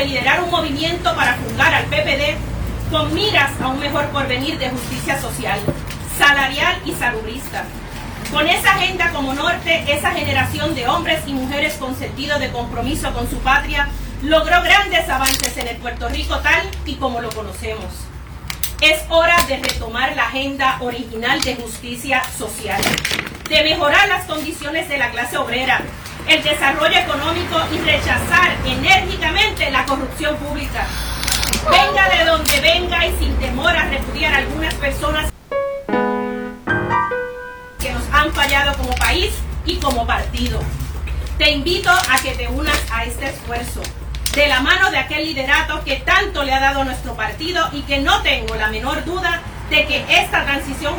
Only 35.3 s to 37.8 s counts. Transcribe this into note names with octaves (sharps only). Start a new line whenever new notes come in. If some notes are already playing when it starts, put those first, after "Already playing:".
C#5
G#3 B3
D#1 G#2 G6
A#5 B5 D6
B4